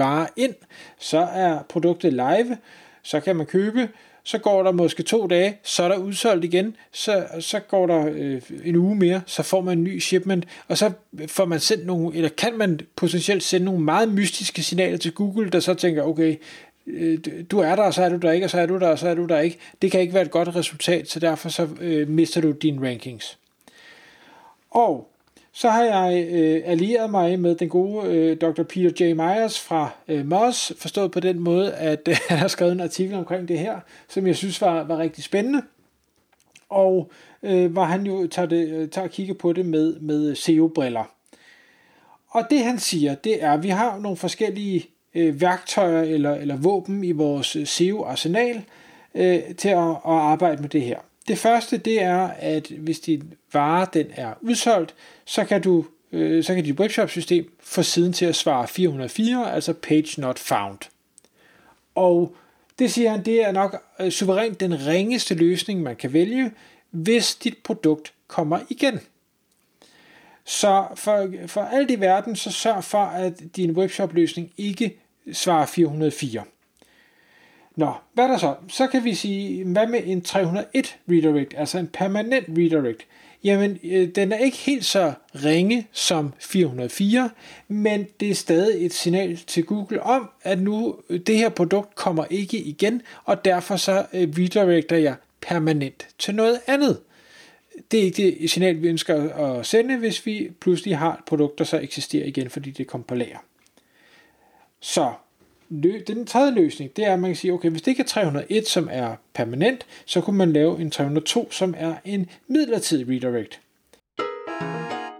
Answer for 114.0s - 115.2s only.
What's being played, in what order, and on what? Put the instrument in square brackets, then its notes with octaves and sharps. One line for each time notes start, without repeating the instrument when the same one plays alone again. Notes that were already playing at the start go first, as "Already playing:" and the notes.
[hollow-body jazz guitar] G#4 A#4 B4 [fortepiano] E6
[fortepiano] E4 [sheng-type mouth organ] F4 G#5 A#5
[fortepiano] C#3 [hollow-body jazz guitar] E3
[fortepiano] A#3
[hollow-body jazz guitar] D#4 G#4 F#5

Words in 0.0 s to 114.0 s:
varer ind, så er produktet live, så kan man købe, så går der måske to dage, så er der udsolgt igen, så, så går der øh, en uge mere, så får man en ny shipment, og så får man sendt nogle, eller kan man potentielt sende nogle meget mystiske signaler til Google, der så tænker, okay, øh, du er der, og så er du der ikke, og så er du der, og så er du der ikke. Det kan ikke være et godt resultat, så derfor så øh, mister du dine rankings. Og så har jeg øh, allieret mig med den gode øh, Dr. Peter J. Myers fra øh, Moss, forstået på den måde, at øh, han har skrevet en artikel omkring det her, som jeg synes var, var rigtig spændende. Og øh, hvor han jo tager, det, øh, tager kigge på det med, med øh, SEO-briller. Og det han siger, det er, at vi har nogle forskellige øh, værktøjer eller, eller våben i vores øh, SEO-arsenal øh, til at, at arbejde med det her. Det første, det er, at hvis din vare den er udsolgt, så kan du øh, så kan dit webshop-system få siden til at svare 404, altså page not found. Og det siger han, det er nok øh, suverænt den ringeste løsning, man kan vælge, hvis dit produkt kommer igen. Så for, for alt i verden, så sørg for, at din webshop-løsning ikke svarer 404. Nå, hvad er der så? Så kan vi sige, hvad med en 301 redirect, altså en permanent redirect? Jamen, øh, den er ikke helt så ringe som 404, men det er stadig et signal til Google om, at nu øh, det her produkt kommer ikke igen, og derfor så øh, redirecter jeg permanent til noget andet. Det er ikke det signal, vi ønsker at sende, hvis vi pludselig har et produkt, der så eksisterer igen, fordi det kommer på lager. Så den tredje løsning, det er, at man kan sige, okay, hvis det ikke er 301, som er permanent, så kunne man lave en 302, som er en midlertidig redirect.